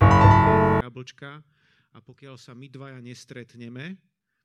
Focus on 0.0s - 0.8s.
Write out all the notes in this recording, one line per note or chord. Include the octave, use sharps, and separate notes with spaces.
F#1 C#6
B5
F#1 A5
B5
A3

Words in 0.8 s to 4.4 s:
jablčka a pokiaľ sa my dvaja nestretneme,